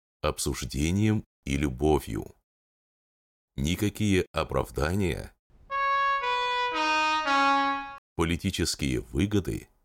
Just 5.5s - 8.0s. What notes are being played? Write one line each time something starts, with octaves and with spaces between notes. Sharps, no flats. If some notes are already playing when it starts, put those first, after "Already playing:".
C#5
B4
D#4
C#4